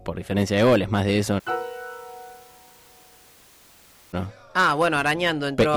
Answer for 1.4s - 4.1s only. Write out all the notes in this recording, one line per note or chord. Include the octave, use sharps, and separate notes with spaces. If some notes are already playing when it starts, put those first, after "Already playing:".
A#4 B4 F#5 E6 F#6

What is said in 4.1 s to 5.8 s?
no. Ah, bueno, arañando entró